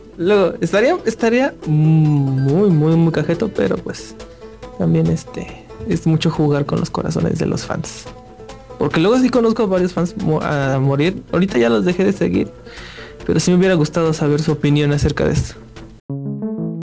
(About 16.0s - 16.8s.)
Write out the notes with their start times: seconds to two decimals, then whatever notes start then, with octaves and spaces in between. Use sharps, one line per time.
16.10 C#3
16.26 G#3
16.42 A3
16.58 E3